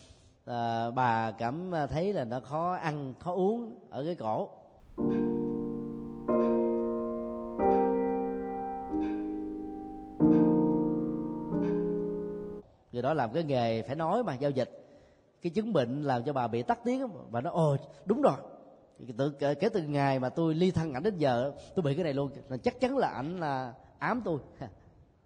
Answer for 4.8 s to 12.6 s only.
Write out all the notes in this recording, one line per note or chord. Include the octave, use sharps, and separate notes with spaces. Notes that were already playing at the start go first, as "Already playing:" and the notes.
D3 G3 A#3 D4 F4
A#3 F4 C5 D#5
G3 C4 G4 A#4 D5
G#3 D#4 G4
D3 F3 A#3 D#4
F3 G#3 D4